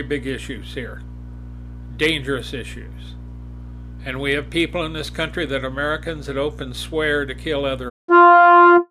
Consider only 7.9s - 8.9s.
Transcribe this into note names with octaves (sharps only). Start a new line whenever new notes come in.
F4